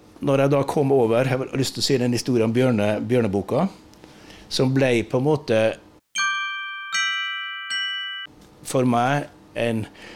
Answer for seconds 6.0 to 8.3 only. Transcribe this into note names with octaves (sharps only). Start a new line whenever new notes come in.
D6 G6 D7 G7
E6 G6 B6 D7 F#7
G6 B6 F#7